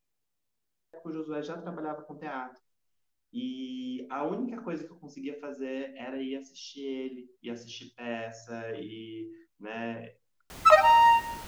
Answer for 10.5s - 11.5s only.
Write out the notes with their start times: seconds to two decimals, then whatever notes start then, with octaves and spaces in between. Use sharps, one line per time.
10.66 E6
10.71 D#5
10.77 G5
10.82 A#5